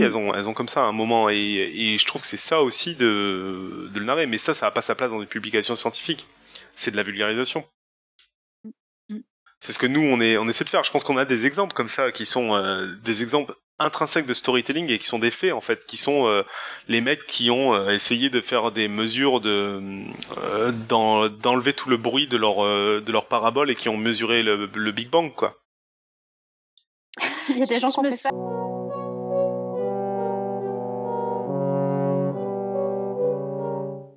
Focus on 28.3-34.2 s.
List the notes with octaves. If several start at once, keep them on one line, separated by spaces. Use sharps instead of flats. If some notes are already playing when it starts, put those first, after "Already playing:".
Already playing: B2 F#3
A#4
B2 F#3 C#5
C#5
B2 G3 B4
A#4
B2 G3 G4
A#4
C#3 F#3
B2 G3 B4
C#5
C#3 G3 B4
A#4